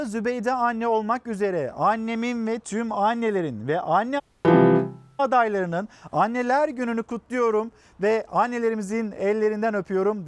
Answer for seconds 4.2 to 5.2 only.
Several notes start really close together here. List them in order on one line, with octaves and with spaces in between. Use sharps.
E3 F3 G3 C3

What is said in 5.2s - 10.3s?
adaylarının anneler gününü kutluyorum ve annelerimizin ellerinden öpüyorum